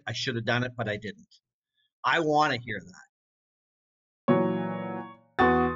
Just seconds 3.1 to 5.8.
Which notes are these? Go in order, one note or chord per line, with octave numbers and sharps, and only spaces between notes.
A#2 E3 F#3 C#5
E2 F#4 C6 C#6 D#6 A6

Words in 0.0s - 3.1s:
I should have done it, but I didn't. I want to hear that.